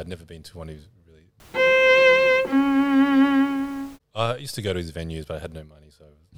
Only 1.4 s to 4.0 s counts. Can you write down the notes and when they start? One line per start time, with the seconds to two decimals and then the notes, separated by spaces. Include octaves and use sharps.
1.56 C5
2.48 C#4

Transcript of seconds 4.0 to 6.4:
I used to go to his venues, but I had no money, so.